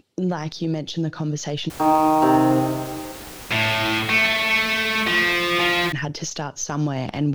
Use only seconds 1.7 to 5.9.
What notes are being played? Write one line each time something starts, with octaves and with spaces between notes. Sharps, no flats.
D#3
C3
A2
A3
F3
F3